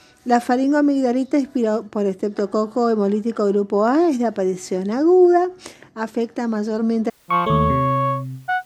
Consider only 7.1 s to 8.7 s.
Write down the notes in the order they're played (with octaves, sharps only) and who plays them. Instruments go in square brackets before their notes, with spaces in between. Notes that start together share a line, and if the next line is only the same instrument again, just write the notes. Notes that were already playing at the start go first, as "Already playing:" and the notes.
[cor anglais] F3 [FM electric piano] C#6
[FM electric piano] D#2 A3 [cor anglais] C#5
[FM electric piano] C3
[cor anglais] F#5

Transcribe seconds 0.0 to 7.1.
la faringoamigdalitis por estreptococo hemolítico grupo A es de aparición aguda, afecta mayormente